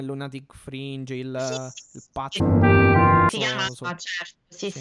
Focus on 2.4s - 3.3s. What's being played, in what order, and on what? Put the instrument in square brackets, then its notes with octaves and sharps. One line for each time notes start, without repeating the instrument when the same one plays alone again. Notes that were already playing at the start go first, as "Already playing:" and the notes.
Already playing: [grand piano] G1 F2 E3
A#3
[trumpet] G4
[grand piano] F2
[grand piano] E3 [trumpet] F4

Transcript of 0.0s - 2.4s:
il Lunatic Fringe, il, il Che pazzo.